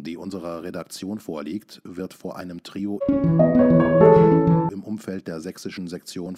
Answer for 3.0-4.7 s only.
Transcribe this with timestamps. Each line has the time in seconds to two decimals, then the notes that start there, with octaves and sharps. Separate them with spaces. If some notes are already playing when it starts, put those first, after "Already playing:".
Already playing: C#5
3.08 C#4
3.24 E3
3.39 B3 D#5
3.55 B3 C#5
3.70 E3
3.80 C#5
3.85 E3
4.00 G#3 A4
4.16 E3
4.31 C#4
4.47 E3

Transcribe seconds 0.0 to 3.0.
die unserer Redaktion vorliegt, wird vor einem Trio